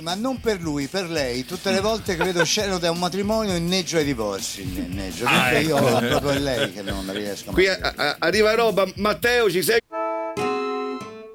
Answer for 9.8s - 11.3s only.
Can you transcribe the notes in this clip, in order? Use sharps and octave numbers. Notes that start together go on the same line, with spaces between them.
E4 A4
C4 F#4 G#4 C6 E6
A3